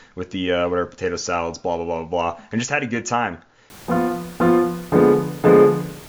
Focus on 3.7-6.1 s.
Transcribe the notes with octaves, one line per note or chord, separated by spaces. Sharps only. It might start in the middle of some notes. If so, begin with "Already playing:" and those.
F3 B3 F4
F3 B3 F4
D3 F3 G#3 B3
D3 F3 G#3 B3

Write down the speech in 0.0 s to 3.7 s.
with the uh, whatever potato salads, blah blah blah blah, and just had a good time.